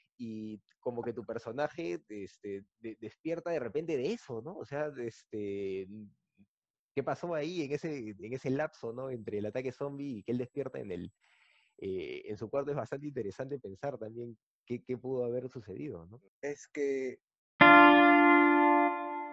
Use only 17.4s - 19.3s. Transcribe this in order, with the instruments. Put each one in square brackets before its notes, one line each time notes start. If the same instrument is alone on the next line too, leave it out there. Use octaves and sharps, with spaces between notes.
[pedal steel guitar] D4 F4